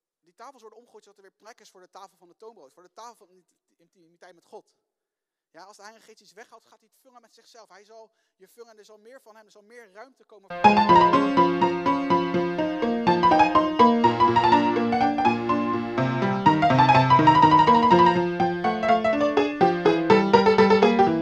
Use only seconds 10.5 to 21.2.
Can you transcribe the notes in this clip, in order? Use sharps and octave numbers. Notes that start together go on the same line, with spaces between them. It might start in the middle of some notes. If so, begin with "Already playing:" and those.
Already playing: F3
G#3 G#5
A5
F3 B5
A#5
B5
C#4 C6
F3 B5
F3 A#5
C#4 B5
F3 B5
F3
D#4
A#3
F3 A5
B5
D#4 G5
G#5
D#4 C6
A#3 B5
A#2 A#5
B5
A#2
A#5
A5
D4 A#5
A#3
F#5
D4 G5
G5
A#2 G#5
D4 C6
A#2
C3
G3
D#3 A#5
F5
C3
A5
G#5
C3 A5
B5
D#3
A#5
B5
D#3 A#5
B5
A#5
A#3 B5
A#5
B5
F3 A#5
B5
A#5
F3
F3 G5
A3 F#5
E5
A3 F5
E5
D4
D5
D4 G#4
F3 G4
E3 G#4
G3 A4
G3 A#4
A4
G3 A4
A4
A#3 G#4
G4
E3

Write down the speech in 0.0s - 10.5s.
die tafels worden omgegooid zodat er weer plek is voor de tafel van de toonbrood. Voor de tafel van intimiteit met God. Ja, als de Heilige Geest iets weghaalt, gaat hij het vullen met zichzelf. Hij zal je vullen en er zal meer van hem, er zal meer ruimte komen